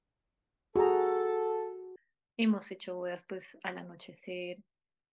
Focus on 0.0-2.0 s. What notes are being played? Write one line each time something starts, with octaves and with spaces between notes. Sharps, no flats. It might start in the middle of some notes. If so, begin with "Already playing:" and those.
F#4 G#4 A4 A#5